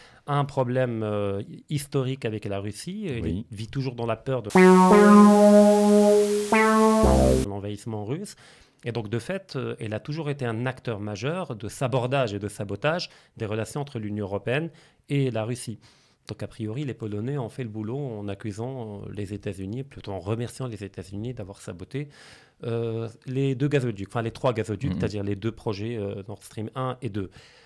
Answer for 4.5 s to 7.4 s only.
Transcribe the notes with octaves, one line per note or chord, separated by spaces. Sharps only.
F#3
G#3
A3
C2